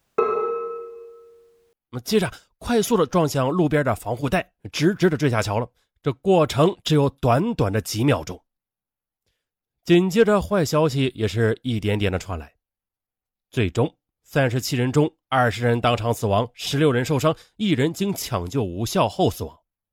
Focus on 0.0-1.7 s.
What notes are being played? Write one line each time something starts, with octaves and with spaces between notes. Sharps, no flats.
F#4 A#4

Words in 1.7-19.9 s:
那接着快速的撞向路边的防护带，直直的坠下桥了。这过程只有短短的几秒钟。紧接着，坏消息也是一点点的传来。最终，三十七人中，二十人当场死亡，十六人受伤，一人经抢救无效后死亡。